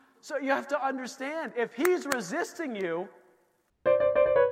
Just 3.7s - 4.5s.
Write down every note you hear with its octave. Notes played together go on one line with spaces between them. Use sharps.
C5 D5
C5 D5
C5 D5
C5 D5
B4 C#5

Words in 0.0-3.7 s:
So you have to understand if he's resisting you,